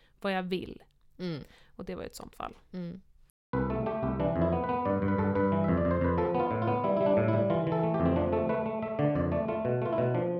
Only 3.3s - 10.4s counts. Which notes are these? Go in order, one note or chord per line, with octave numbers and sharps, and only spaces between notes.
C2 B4
A3 A4
A3 G4
C2 G4
E3 D4
F2
E4
B3
B4
B3
G2 D5
G2
B4
G2 A4
G2 B4
E3
F2 E5
D5
F2
C5
F2 B4
F3 A4
B3
F4
A2
F4
B3
G3 E4
G3 E4
D4
A2
E4
G3
E3 F4
E3
A4
A3
G4
F2
C4
F3 D4
A3 A4
A3 B4
A3
A3 E5
D3 D5
F2 D5
A3 D5
A3 F4
B2
A3 F4
E4
B2
F3 D4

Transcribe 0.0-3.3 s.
vad jag vill. Mm. Och det var ett sånt fall. Mm.